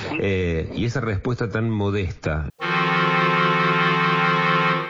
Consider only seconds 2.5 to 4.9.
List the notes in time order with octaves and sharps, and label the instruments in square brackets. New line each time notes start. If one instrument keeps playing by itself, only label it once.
[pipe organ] D#3 F3 C4 F4 F#4 A4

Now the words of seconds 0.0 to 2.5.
eh, y esa respuesta tan modesta.